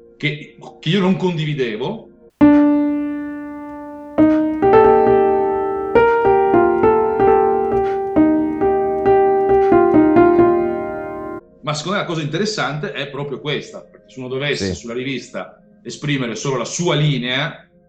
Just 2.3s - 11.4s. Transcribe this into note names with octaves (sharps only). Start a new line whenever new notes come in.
D4
D#4
G4
A4
G4
G4
A#4
G4
F4
A4
G4
A4
G4
D#4
G4
G4
G4
F4
D#4
F4
F4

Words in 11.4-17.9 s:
ma secondo me la cosa interessante è proprio questa, perché se uno dovesse Sì. sulla rivista esprimere solo la sua linea,